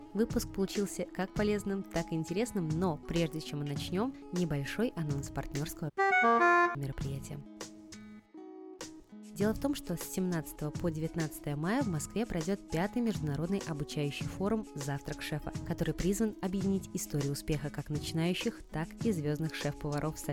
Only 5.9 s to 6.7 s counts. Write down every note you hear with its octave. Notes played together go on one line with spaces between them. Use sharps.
G4
F#5
A#3
F4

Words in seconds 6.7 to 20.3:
мероприятия. Дело в том, что с 17 по 19 мая в Москве пройдет пятый международный обучающий форум «Завтрак шефа», который призван объединить историю успеха как начинающих, так и звездных шеф-поваров со